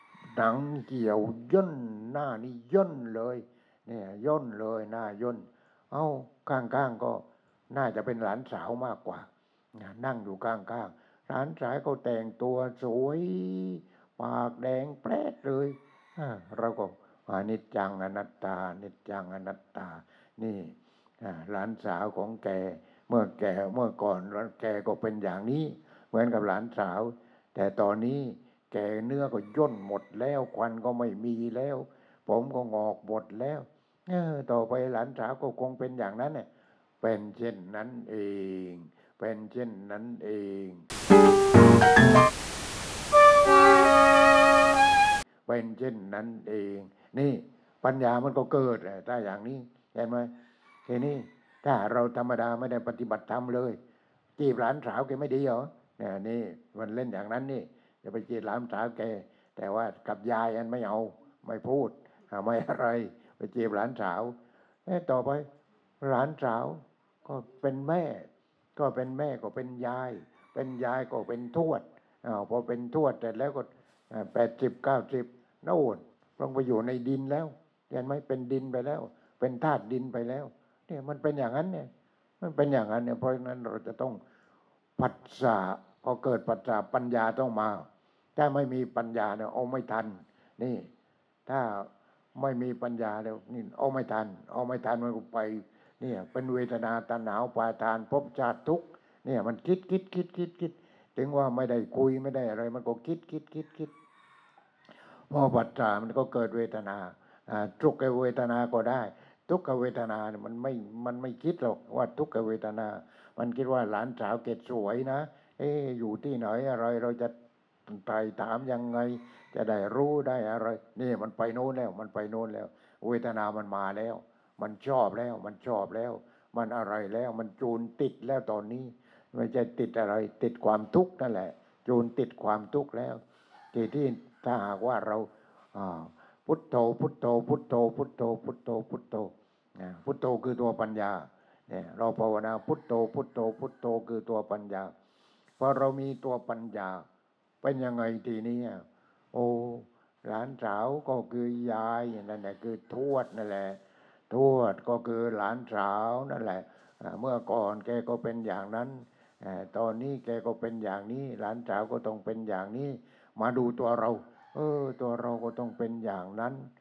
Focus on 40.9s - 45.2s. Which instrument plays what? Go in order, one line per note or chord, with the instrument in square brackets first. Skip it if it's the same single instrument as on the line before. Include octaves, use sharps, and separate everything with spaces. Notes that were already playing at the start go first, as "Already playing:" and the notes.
[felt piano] G3 D4 G4 G#4
G4
F#2 A#2 G#3 A#4
A#4 F#5 G6
F1 B2 A3 G#6 A6
D#5 C6 D6
[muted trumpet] D5 [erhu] D6
[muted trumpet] C#4 [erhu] G4
[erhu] D#5
G#5